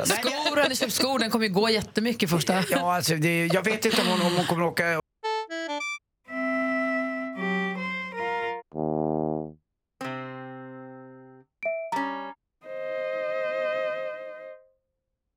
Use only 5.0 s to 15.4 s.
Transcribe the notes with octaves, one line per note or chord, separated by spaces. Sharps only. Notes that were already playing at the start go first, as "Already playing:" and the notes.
A4
E4
D4
D6
C4 E5
F#3 G4
C5
F4 A#4
D#2
C3 C4
E5 D7
G3 C#4 A#5
C5 D#5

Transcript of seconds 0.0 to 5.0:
Skor, har ni köpt skor? Den kommer ju gå jättemycket första. Ja, alltså, det, jag vet inte om hon, om hon kommer åka...